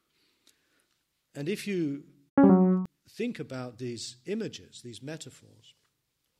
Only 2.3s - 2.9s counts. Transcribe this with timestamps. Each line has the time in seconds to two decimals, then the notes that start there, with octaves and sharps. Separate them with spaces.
2.37 C#4
2.43 G3
2.49 F#3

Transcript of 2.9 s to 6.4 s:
think about these images, these metaphors,